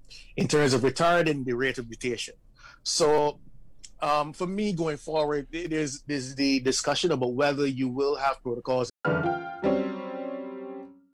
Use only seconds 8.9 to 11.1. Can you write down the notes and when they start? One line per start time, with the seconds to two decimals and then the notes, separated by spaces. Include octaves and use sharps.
9.05 F#1 E2 D3 B4 F6
9.23 F4 G5
9.62 F#3 G3 C4 C#4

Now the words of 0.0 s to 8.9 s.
in terms of retarding the rate of mutation. So um, for me going forward, there's there's the discussion about whether you will have protocols